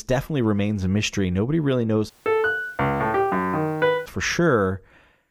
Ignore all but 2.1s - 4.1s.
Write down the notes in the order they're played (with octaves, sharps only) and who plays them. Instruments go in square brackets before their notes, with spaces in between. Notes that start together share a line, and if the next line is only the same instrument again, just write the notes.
[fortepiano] A4
F#6
C#2
A2
G4
F#2
D#3
B4